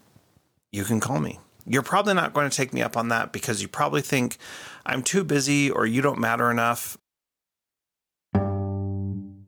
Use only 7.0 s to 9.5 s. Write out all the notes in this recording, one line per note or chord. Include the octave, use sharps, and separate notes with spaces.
G2